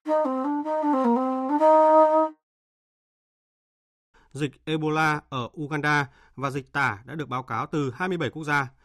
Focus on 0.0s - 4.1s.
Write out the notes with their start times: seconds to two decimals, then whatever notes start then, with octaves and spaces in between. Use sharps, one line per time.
0.06 D#4
0.25 C4
0.44 D4
0.63 D#4
0.82 D4
0.93 C4
1.04 A#3
1.16 C4
1.49 D4
1.59 D#4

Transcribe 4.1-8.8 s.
dịch Ebola ở Uganda và dịch tả đã được báo cáo từ 27 quốc gia,